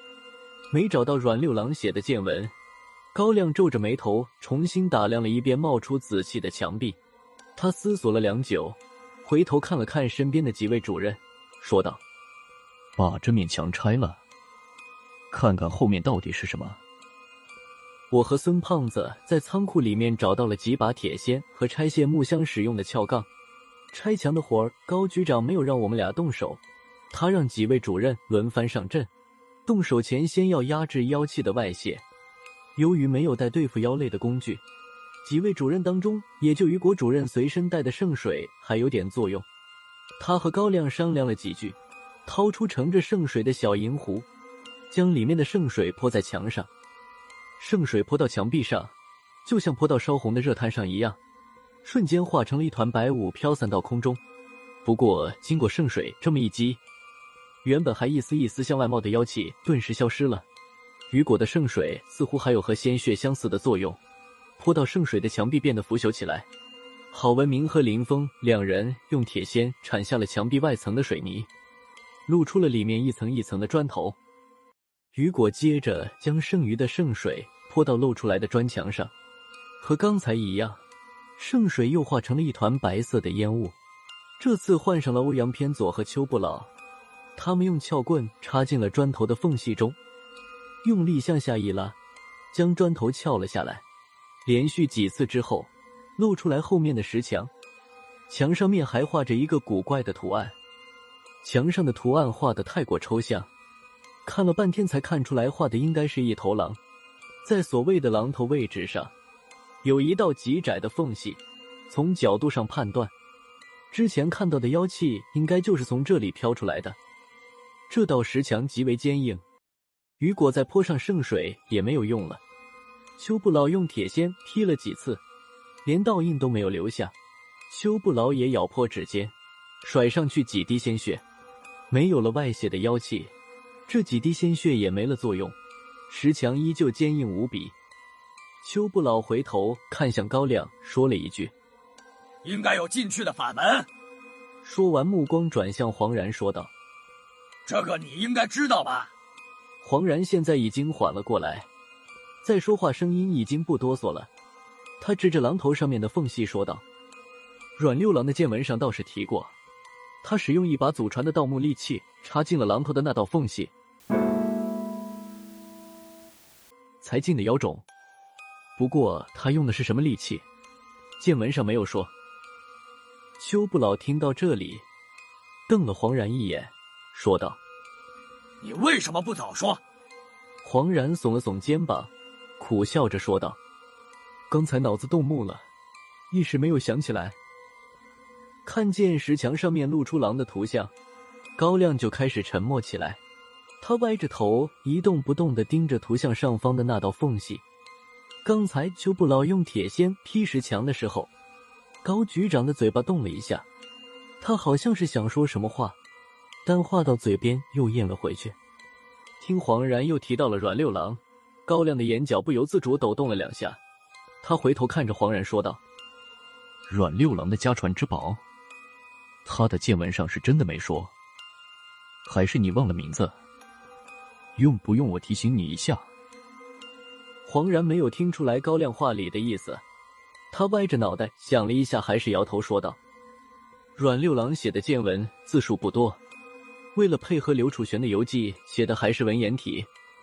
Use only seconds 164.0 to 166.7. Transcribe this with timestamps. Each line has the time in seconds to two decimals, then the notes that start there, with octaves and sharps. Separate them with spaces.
164.10 G#3 A#3 E4 F#4 A4 C5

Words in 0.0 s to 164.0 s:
没找到阮六郎写的见闻。高亮皱着眉头，重新打量了一遍冒出紫气的墙壁。他思索了良久，回头看了看身边的几位主任，说道：“把这面墙拆了，看看后面到底是什么。”我和孙胖子在仓库里面找到了几把铁锨和拆卸木箱使用的撬杠。拆墙的活儿，高局长没有让我们俩动手。他让几位主任轮番上阵，动手前先要压制妖气的外泄。由于没有带对付妖类的工具，几位主任当中也就雨果主任随身带的圣水还有点作用。他和高亮商量了几句，掏出盛着圣水的小银壶，将里面的圣水泼在墙上。圣水泼到墙壁上，就像泼到烧红的热炭上一样，瞬间化成了一团白雾，飘散到空中。不过经过圣水这么一激，原本还一丝一丝向外冒的妖气顿时消失了，雨果的圣水似乎还有和鲜血相似的作用，泼到圣水的墙壁变得腐朽起来。郝文明和林峰两人用铁锨铲下了墙壁外层的水泥，露出了里面一层一层的砖头。雨果接着将剩余的圣水泼到露出来的砖墙上，和刚才一样，圣水又化成了一团白色的烟雾。这次换上了欧阳偏左和邱不老。他们用撬棍插进了砖头的缝隙中，用力向下一拉，将砖头撬了下来。连续几次之后，露出来后面的石墙，墙上面还画着一个古怪的图案。墙上的图案画的太过抽象，看了半天才看出来，画的应该是一头狼。在所谓的狼头位置上，有一道极窄的缝隙。从角度上判断，之前看到的妖气应该就是从这里飘出来的。这道石墙极为坚硬，雨果再泼上圣水也没有用了。邱不老用铁锨劈了几次，连倒印都没有留下。邱不老也咬破指尖，甩上去几滴鲜血，没有了外泄的妖气，这几滴鲜血也没了作用，石墙依旧坚硬无比。邱不老回头看向高亮，说了一句：“应该有进去的法门。”说完，目光转向黄然，说道。这个你应该知道吧？黄然现在已经缓了过来，再说话声音已经不哆嗦了。他指着狼头上面的缝隙说道：“阮六郎的见闻上倒是提过，他使用一把祖传的盗墓利器插进了狼头的那道缝隙，